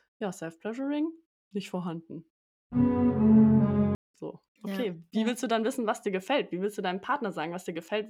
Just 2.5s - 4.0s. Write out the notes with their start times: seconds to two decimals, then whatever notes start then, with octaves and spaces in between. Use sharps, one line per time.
2.73 F#2 C#3 B3
3.17 A3
3.60 G#3